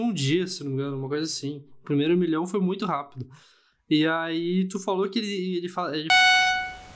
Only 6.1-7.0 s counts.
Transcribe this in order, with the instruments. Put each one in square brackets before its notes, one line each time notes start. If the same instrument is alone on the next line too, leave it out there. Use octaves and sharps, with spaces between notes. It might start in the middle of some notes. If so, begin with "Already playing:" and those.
Already playing: [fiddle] F#5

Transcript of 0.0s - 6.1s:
um dia, se não me engano, uma coisa assim. O primeiro milhão foi muito rápido. E aí, tu falou que ele, ele, ele,